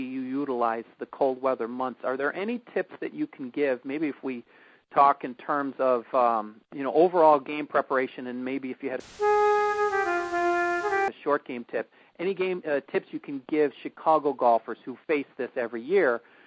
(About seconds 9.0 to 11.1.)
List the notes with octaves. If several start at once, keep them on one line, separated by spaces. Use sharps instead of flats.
G#4
G#4
G4
F4
F4
G#4
G4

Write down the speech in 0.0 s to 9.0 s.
you utilize the cold weather months. Are there any tips that you can give? Maybe if we talk in terms of um, you know overall game preparation, and maybe if you had